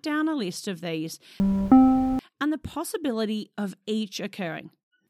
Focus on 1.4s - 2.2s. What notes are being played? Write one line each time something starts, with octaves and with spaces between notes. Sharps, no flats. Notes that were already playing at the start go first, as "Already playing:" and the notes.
Already playing: G3
C4